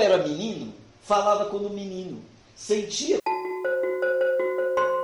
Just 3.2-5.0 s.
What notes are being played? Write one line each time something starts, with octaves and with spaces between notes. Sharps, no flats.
F#4 A5
F#4
C5
F#4
C5
C5
F#4
C5
C5 C6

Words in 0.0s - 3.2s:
era menino, falava como menino, sentia